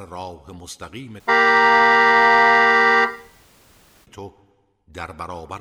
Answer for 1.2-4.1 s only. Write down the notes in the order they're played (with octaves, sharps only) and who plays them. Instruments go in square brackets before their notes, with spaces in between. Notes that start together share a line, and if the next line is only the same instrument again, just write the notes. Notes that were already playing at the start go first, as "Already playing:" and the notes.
[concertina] A#3 G4 F5 A#5 B5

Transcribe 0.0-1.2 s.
راه مستقیم